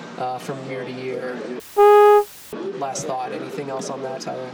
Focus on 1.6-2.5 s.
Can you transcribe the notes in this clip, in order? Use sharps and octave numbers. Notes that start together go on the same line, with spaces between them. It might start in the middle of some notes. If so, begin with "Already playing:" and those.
G#4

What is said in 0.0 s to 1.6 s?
uh, from year to year.